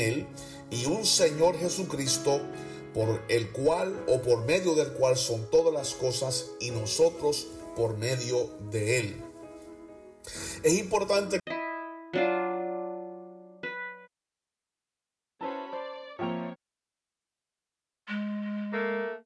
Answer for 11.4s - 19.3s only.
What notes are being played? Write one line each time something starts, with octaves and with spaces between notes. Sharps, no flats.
E4 D#5
F#3 D4 F4
B4
C#4 E4 F#4 B4 C5 A5 B5
C5 D5
F3 A#3 C4 C#5 E5 G5 A#5
G#3
A3 A#3